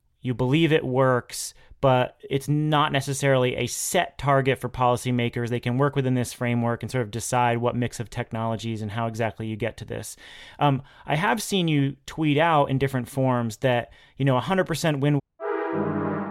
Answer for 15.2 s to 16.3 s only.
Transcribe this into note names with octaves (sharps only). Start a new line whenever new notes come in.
E4 G4 G#4 A#4 B4
G2 D#3 E3 G3 G#3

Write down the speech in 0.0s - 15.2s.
you believe it works, but it's not necessarily a set target for policymakers. They can work within this framework and sort of decide what mix of technologies and how exactly you get to this. Um, I have seen you tweet out in different forms that, you know, 100% wind,